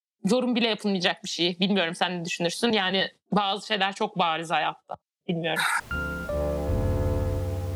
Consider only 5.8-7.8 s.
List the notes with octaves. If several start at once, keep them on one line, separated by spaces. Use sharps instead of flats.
D2 F3 C4 F6
D2 F3 D5
F1 F#2 A2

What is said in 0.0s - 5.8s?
yorum bile yapılmayacak bir şey. Bilmiyorum sen ne düşünürsün? Yani bazı şeyler çok bariz hayatta. Bilmiyorum.